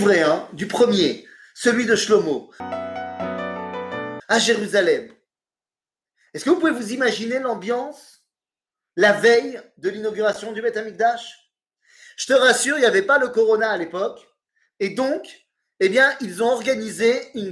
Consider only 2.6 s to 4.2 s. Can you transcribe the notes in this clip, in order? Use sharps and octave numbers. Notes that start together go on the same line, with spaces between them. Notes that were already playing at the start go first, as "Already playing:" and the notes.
Already playing: F#2 F#3 B3 F#5
E5
F#5
F#2 F#3 B3 E5
D5
A4
B4
B2 A3 D4 D5